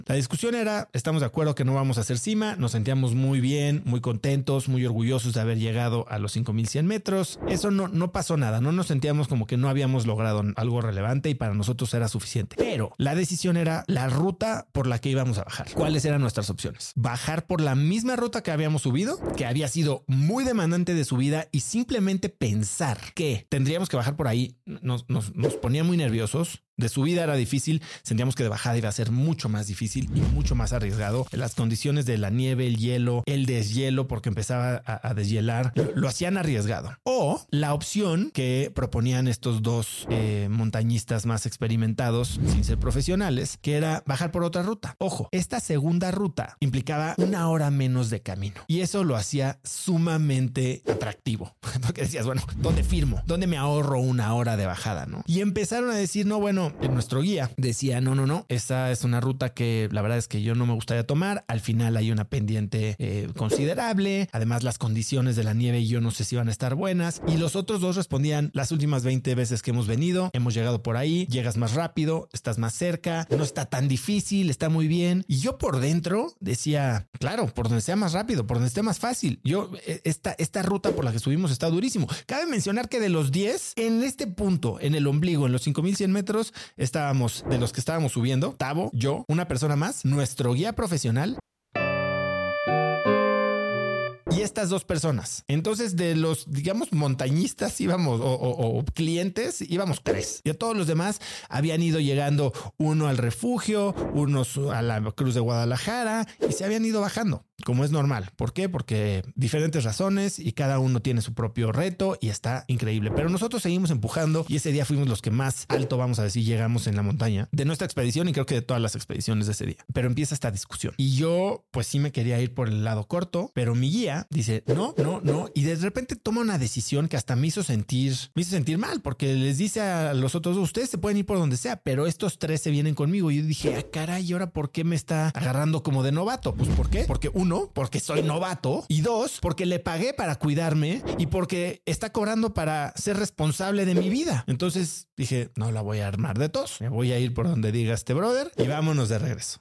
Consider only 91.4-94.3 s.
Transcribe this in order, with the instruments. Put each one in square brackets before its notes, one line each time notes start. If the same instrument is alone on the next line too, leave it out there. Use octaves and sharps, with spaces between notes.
[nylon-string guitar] F#2 E5 [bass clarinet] C3 [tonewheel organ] D5
[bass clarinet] D#3 [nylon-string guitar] C4 F#4
[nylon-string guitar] G#3 C4 [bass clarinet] C5
[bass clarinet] B2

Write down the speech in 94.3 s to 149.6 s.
y estas dos personas. Entonces, de los, digamos, montañistas íbamos o, clientes, íbamos tres. Y a todos los demás habían ido llegando uno al refugio, unos a la Cruz de Guadalajara y se habían ido bajando. Como es normal. ¿Por qué? Porque diferentes razones y cada uno tiene su propio reto y está increíble. Pero nosotros seguimos empujando y ese día fuimos los que más alto, vamos a decir, llegamos en la montaña de nuestra expedición y creo que de todas las expediciones de ese día. Pero empieza esta discusión y yo pues sí me quería ir por el lado corto, pero mi guía dice no, no, no y de repente toma una decisión que hasta me hizo sentir, me hizo sentir mal porque les dice a los otros ustedes se pueden ir por donde sea, pero estos tres se vienen conmigo. Y yo dije, ah, caray, ¿y ahora por qué me está agarrando como de novato? Pues ¿por qué? Porque uno, porque soy novato y dos, porque le pagué para cuidarme y porque está cobrando para ser responsable de mi vida. Entonces dije, no la voy a armar de tos. Me voy a ir por donde diga este brother y vámonos de regreso.